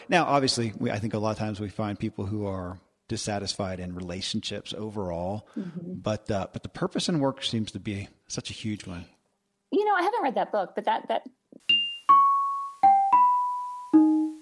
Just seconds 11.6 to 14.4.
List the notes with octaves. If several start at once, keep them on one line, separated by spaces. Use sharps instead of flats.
F7
C#6
G5
B5
D#4